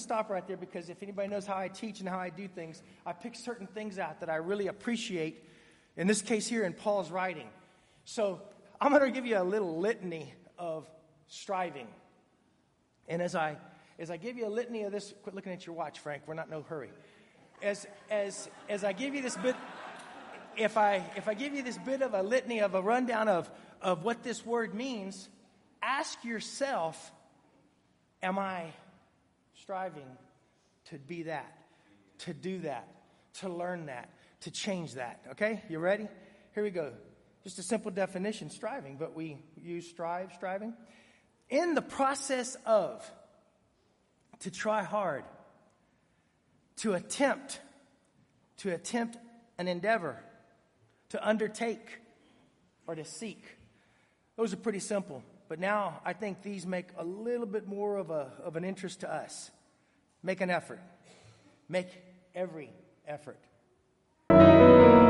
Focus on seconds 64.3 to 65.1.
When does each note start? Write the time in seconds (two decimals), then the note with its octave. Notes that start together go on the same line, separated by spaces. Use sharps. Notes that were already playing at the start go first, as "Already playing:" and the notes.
Already playing: F#2 D#3 F#3 E4 E5
64.40 D#4 D#5
64.59 B3 B4
64.80 A#3 A#4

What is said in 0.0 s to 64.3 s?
to stop right there because if anybody knows how I teach and how I do things, I pick certain things out that I really appreciate, in this case here in Paul's writing. So, I'm going to give you a little litany of striving. And as I as I give you a litany of this, quit looking at your watch, Frank. We're not in no hurry. As as as I give you this bit, if I if I give you this bit of a litany of a rundown of of what this word means, ask yourself, am I striving to be that, to do that, to learn that, to change that? Okay, you ready? Here we go. Just a simple definition, striving, but we use strive, striving. In the process of, to try hard, to attempt, to attempt an endeavor, to undertake, or to seek. Those are pretty simple. But now I think these make a little bit more of, a, of an interest to us. Make an effort. Make every effort.